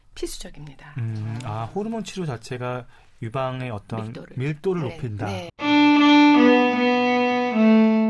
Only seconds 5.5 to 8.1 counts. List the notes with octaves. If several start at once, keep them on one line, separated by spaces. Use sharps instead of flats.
D4
D4
B3
B3
A3